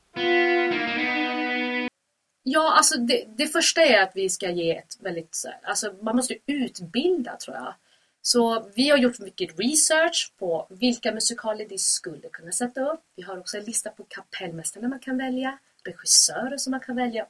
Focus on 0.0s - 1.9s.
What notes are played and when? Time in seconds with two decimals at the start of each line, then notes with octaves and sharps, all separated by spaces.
0.17 B3 F4
0.71 A#3 D#4
0.87 A#3
0.98 B3